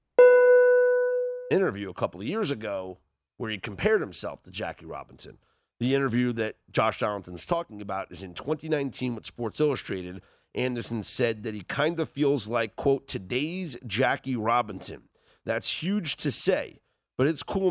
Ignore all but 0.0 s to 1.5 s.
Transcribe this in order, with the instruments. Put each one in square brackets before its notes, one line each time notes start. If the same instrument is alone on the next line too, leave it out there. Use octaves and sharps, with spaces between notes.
[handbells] B4